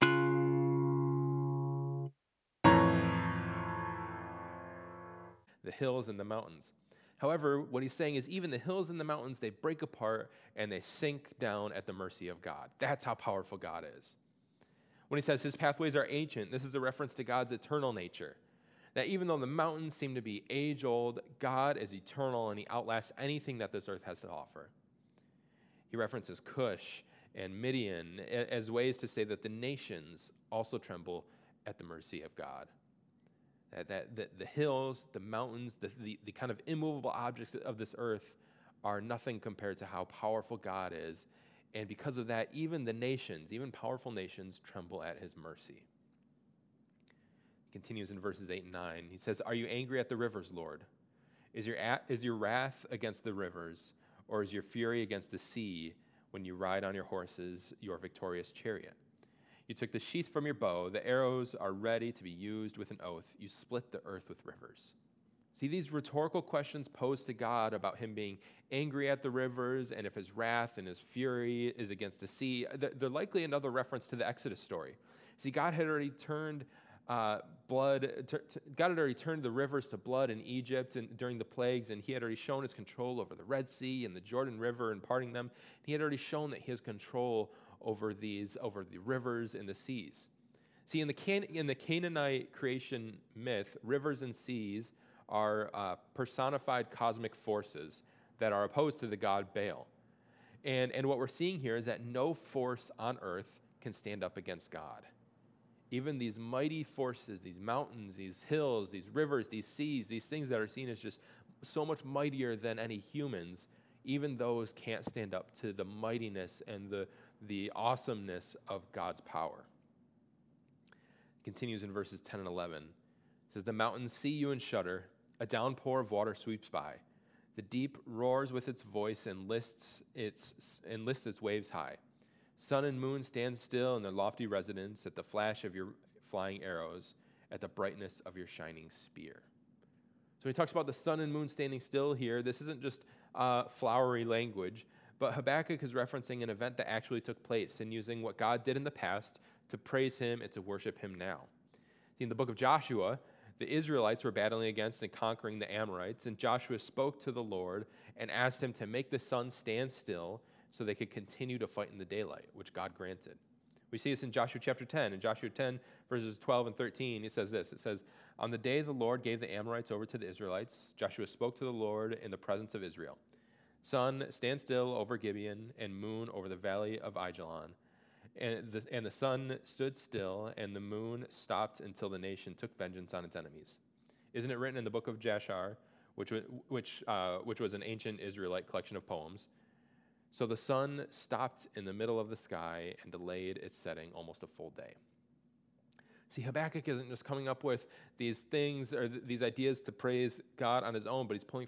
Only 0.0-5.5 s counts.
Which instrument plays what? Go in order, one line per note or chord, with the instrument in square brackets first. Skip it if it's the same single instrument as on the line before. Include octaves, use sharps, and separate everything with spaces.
[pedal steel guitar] C#3 F4 F#6
[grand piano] F2 A2 E3 C#5 A#5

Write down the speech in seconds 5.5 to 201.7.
the hills and the mountains. However, what he's saying is even the hills and the mountains, they break apart and they sink down at the mercy of God. That's how powerful God is. When he says his pathways are ancient, this is a reference to God's eternal nature. That even though the mountains seem to be age old, God is eternal and he outlasts anything that this earth has to offer. He references Cush and Midian as ways to say that the nations also tremble at the mercy of God. That, that, that the hills, the mountains, the, the, the kind of immovable objects of this earth are nothing compared to how powerful God is. And because of that, even the nations, even powerful nations, tremble at his mercy. He continues in verses 8 and 9. He says, Are you angry at the rivers, Lord? Is your, is your wrath against the rivers? or is your fury against the sea when you ride on your horses, your victorious chariot? You took the sheath from your bow, the arrows are ready to be used with an oath. You split the earth with rivers. See, these rhetorical questions posed to God about him being angry at the rivers and if his wrath and his fury is against the sea, they're likely another reference to the Exodus story. See, God had already turned uh, blood. T- t- God had already turned the rivers to blood in Egypt and during the plagues, and He had already shown His control over the Red Sea and the Jordan River and parting them. He had already shown that He has control over these, over the rivers and the seas. See, in the, Can- in the Canaanite creation myth, rivers and seas are uh, personified cosmic forces that are opposed to the god Baal. And, and what we're seeing here is that no force on earth can stand up against God even these mighty forces, these mountains, these hills, these rivers, these seas, these things that are seen as just so much mightier than any humans, even those can't stand up to the mightiness and the, the awesomeness of God's power. It continues in verses 10 and 11. It says, The mountains see you and shudder, a downpour of water sweeps by. The deep roars with its voice and lists its, and lists its waves high. Sun and moon stand still in their lofty residence at the flash of your flying arrows, at the brightness of your shining spear. So he talks about the sun and moon standing still here. This isn't just uh, flowery language, but Habakkuk is referencing an event that actually took place and using what God did in the past to praise him and to worship him now. In the book of Joshua, the Israelites were battling against and conquering the Amorites, and Joshua spoke to the Lord and asked him to make the sun stand still so they could continue to fight in the daylight, which God granted. We see this in Joshua chapter 10. In Joshua 10, verses 12 and 13, he says this It says, On the day the Lord gave the Amorites over to the Israelites, Joshua spoke to the Lord in the presence of Israel. Sun, stand still over Gibeon, and moon over the valley of Ajalon. And the, and the sun stood still, and the moon stopped until the nation took vengeance on its enemies. Isn't it written in the book of Jashar, which, which, uh, which was an ancient Israelite collection of poems? So the sun stopped in the middle of the sky and delayed its setting almost a full day. See, Habakkuk isn't just coming up with these things or th- these ideas to praise God on his own, but he's pulling